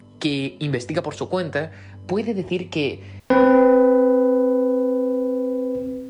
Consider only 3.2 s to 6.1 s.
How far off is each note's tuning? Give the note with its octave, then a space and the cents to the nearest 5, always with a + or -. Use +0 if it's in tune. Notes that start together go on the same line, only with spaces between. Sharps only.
C4 +5 B4 +15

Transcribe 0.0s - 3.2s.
que investiga por su cuenta puede decir que